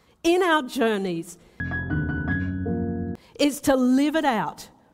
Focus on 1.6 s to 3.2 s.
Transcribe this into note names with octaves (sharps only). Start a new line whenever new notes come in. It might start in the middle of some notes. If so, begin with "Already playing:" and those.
Already playing: F1 G#6
G#6
D#2 D3 F#6
F#6
F#2 G#6
F3 A#3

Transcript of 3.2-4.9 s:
is to live it out,